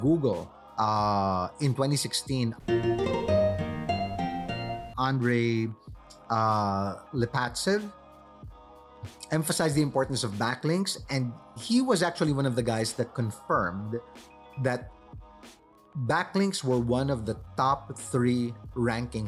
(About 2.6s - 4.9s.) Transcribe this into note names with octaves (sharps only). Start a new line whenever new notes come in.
A#2 F4
F4
A#3 G4
C5
A#4
G2 D#5
D#3 A#3
G2 F5
F3 C4 G5
A#2 F5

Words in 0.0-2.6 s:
Google, uh, in 2016,